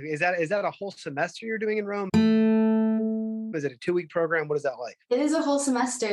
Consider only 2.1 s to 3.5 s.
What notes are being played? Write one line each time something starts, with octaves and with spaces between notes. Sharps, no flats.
A3